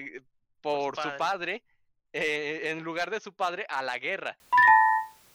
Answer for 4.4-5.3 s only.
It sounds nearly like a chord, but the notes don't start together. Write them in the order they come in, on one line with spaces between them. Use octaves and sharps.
B5 A6 A#6 A5